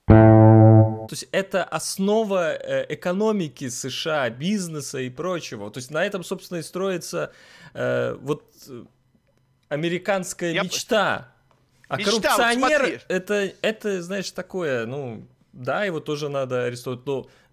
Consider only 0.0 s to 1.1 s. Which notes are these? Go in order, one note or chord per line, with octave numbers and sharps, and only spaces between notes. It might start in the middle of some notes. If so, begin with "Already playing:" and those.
A2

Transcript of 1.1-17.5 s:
То есть это основа э, экономики США, бизнеса и прочего. То есть на этом, собственно, и строится э, вот американская Я- мечта. А Мечта, вот коррупционер смотри. это, это, знаешь, такое, ну, да, его тоже надо арестовать, но